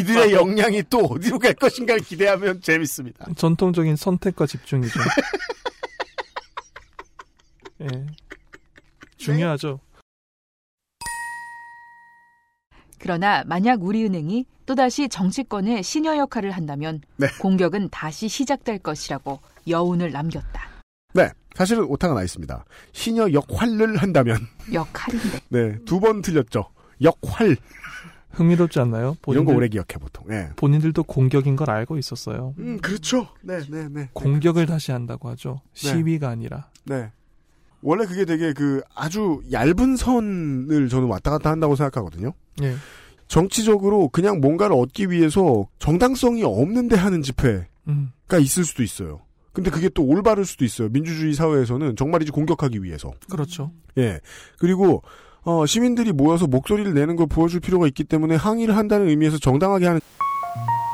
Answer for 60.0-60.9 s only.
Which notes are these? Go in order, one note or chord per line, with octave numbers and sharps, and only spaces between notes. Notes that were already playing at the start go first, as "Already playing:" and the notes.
C#6
F5
A#2
A#5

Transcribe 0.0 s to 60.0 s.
이들의 역량이 또 어디로 갈 것인가를 기대하면 재밌습니다. 전통적인 선택과 집중이죠. 예. 중요하죠. 그러나 만약 우리은행이 또다시 정치권의 시녀 역할을 한다면 네. 공격은 다시 시작될 것이라고 여운을 남겼다. 네, 사실은 오타가 나 있습니다. 시녀 역할을 한다면 역할인데. 네, 두 번 틀렸죠. 역할 흥미롭지 않나요? 이런 거 오래 기억해 보통. 예. 본인들도 공격인 걸 알고 있었어요. 음, 그렇죠. 네, 네, 네. 공격을 다시 한다고 하죠. 시위가 아니라. 네. 원래 그게 되게 그 아주 얇은 선을 저는 왔다 갔다 한다고 생각하거든요. 예. 정치적으로 그냥 뭔가를 얻기 위해서 정당성이 없는데 하는 집회가 음. 있을 수도 있어요. 근데 그게 또 올바를 수도 있어요. 민주주의 사회에서는 정말이지 공격하기 위해서. 그렇죠. 예. 그리고 어, 시민들이 모여서 목소리를 내는 걸 보여줄 필요가 있기 때문에 항의를 한다는 의미에서 정당하게 하는